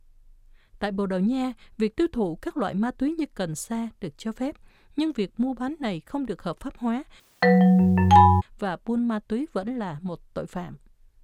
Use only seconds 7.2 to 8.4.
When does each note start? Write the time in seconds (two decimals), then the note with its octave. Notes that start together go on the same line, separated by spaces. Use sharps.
7.42 F#3 B4
7.61 F#3
7.79 F#2
7.97 F#2
8.11 G#5
8.16 F#2 B5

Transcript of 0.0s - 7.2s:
Tại Bồ Đào Nha, việc tiêu thụ các loại ma túy như cần sa được cho phép, nhưng việc mua bán này không được hợp pháp hóa